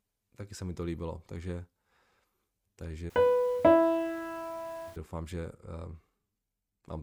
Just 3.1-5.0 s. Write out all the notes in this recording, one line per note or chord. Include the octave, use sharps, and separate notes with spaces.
B4
E4